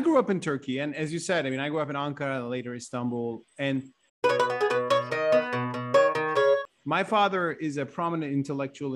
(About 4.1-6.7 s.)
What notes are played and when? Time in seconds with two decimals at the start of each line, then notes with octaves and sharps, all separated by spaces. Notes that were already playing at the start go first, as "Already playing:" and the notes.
4.24 B4
4.29 B2 C#5
4.40 B4
4.50 B3
4.61 G#4
4.70 B2 B4
4.90 B2 C#5
5.11 D#3 D#5
5.32 B3
5.53 B2
5.74 B2
5.94 D#3 C#5
6.15 D#3
6.35 C#3 C#5